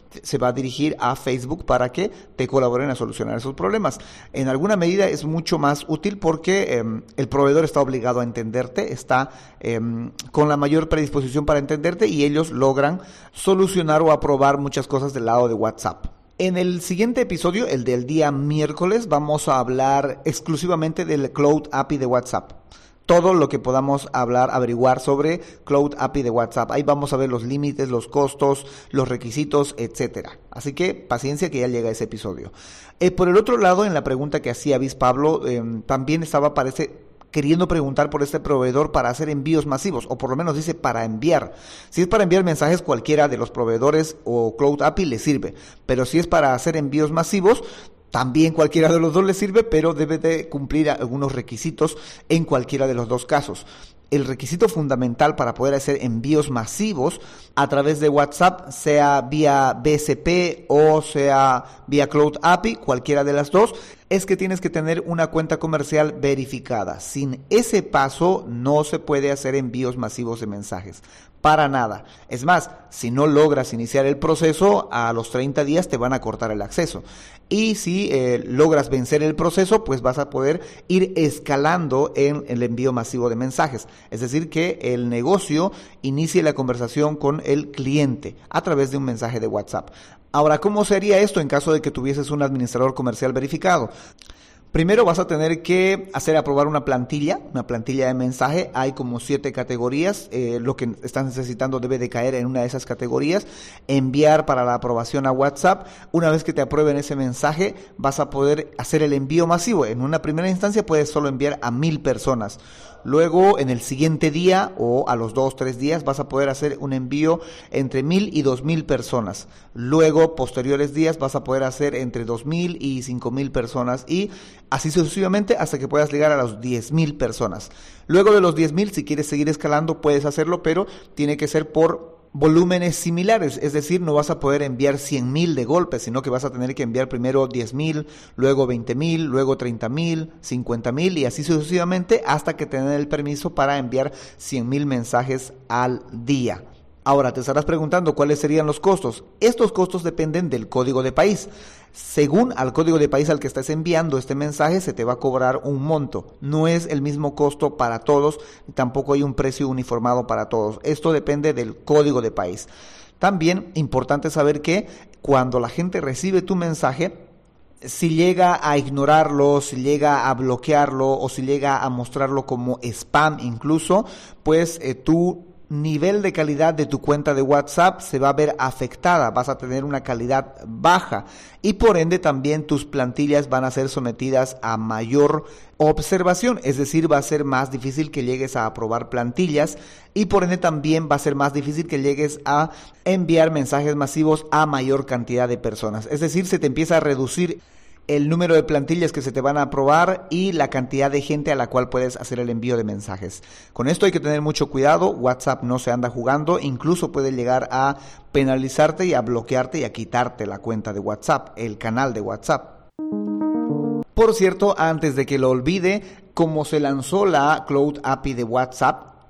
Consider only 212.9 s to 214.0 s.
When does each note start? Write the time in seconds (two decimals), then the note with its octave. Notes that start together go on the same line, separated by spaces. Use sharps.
212.99 D#4
213.12 G#3
213.27 D#4
213.41 D#4
213.54 A#3
213.69 D3
213.84 A#3